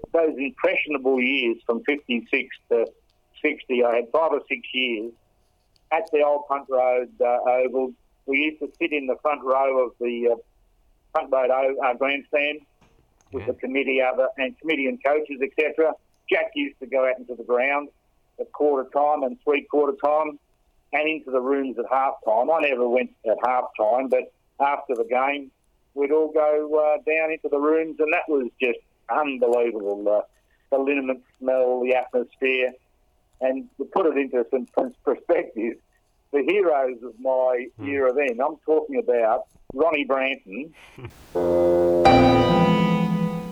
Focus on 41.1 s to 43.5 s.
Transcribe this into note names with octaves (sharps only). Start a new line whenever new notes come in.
F2 D#3
A#1 D#2 B3 C4 G5
E3 F3 G#3